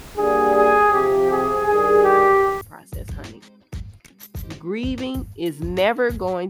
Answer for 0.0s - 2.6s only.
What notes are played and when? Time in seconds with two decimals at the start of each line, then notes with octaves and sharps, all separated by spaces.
0.17 D3 G3 A#3 G#4
0.55 G#4
0.92 C3 F3 C4 G4
1.30 G#4
1.66 G2 D#3 G3 G#4
2.03 G4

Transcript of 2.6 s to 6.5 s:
process, honey. Grieving is never going